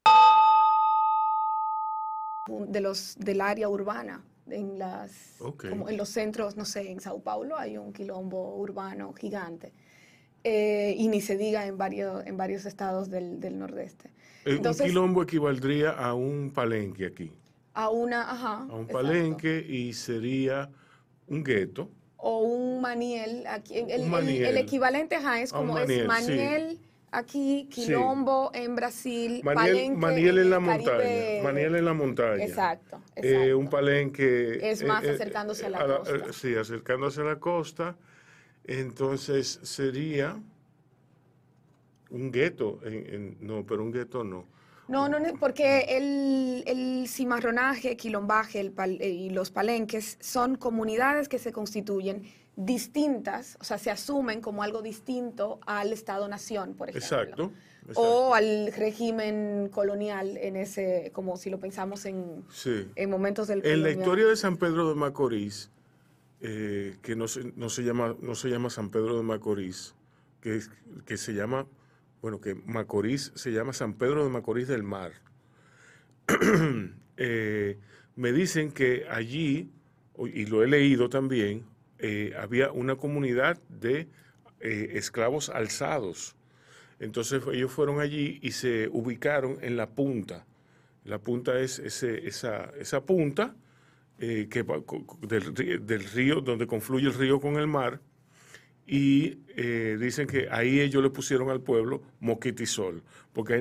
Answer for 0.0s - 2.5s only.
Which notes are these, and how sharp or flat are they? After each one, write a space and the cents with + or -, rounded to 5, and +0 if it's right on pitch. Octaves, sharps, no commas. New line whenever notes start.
A5 -10 D#6 +0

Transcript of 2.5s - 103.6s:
de los del área urbana, en las Ok. como en los centros, no sé, en Sao Paulo hay un quilombo urbano gigante. eh, y ni se diga en varios, en varios estados del, del nordeste. Eh, Entonces- un quilombo equivaldría a un palenque aquí. A una, ajá. A un exacto. palenque y sería Un gueto. o un maniel. Aquí, el, el- Un maniel. el equivalente ajá, es como maniel, es sí. Aquí, quilombo en Brasil, Maniel, palenque maniel en la Caribe. montaña. Maniel en la montaña. Exacto, Eh, exacto. un palenque. Es más acercándose a la costa. eh, sí, acercándose a la costa. Entonces sería un gueto. en- en- no, pero un gueto no. No, no, porque el, el cimarronaje, quilombaje el pal- eh, y los palenques son comunidades que se constituyen distintas, o sea, se asumen como algo distinto al Estado-nación, por ejemplo. Exacto. O al régimen colonial, en ese, como si lo pensamos en, Sí. en momentos del En la historia de San Pedro de Macorís, eh, que no se, no, se llama, no se llama San Pedro de Macorís, que, que se llama, bueno, que Macorís se llama San Pedro de Macorís del Mar. Eh, me dicen que allí, y lo he leído también, eh, había una comunidad de eh, esclavos alzados. Entonces ellos fueron allí y se ubicaron en la punta. La punta es ese, esa, esa punta eh, que del, del río, donde confluye el río con el mar, y eh, dicen que ahí ellos le pusieron al pueblo Mosquito y Sol, porque ahí